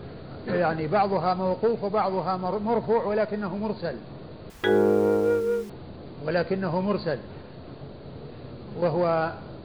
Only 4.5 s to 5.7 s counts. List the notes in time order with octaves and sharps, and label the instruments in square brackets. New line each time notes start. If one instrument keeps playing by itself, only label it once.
[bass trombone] G#2 [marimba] G#3 F#4 G#4 [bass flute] A#4